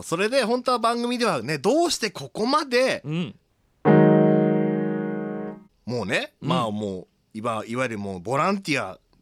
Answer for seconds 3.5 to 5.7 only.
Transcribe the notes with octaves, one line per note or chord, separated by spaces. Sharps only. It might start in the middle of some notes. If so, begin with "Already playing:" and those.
D#3 F#3 G#3 D#4